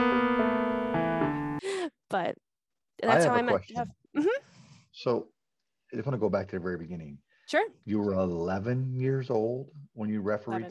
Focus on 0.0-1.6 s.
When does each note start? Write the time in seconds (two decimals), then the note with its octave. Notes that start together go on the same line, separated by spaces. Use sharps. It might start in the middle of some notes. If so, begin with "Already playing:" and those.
Already playing: A#3 B3
0.12 A#3
0.39 A3
0.94 E3
1.21 D3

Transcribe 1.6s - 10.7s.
But that's I how I met. Mm-hmm. So I just want to go back to the very beginning. Sure. You were 11 years old when you refereed 11.